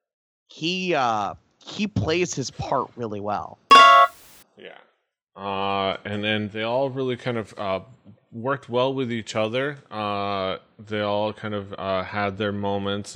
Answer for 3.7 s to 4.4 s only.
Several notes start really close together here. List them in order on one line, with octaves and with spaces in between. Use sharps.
C#5 F5 E5